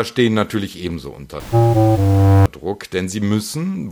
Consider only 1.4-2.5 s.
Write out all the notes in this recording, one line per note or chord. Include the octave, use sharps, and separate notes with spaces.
A#2
A2
G2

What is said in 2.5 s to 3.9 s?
Druck, denn sie müssen,